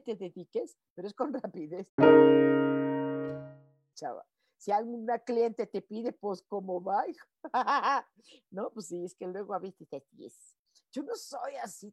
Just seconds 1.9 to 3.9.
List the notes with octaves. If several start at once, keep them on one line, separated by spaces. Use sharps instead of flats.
C#3 D#4 A#4